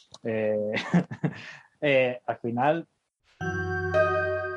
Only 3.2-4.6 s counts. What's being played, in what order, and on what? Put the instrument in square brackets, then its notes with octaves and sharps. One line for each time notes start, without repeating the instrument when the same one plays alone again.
[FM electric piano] F#2 E3 F#5 [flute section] F#4 G6
[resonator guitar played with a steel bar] D#5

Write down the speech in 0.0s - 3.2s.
Eh, eh, al final,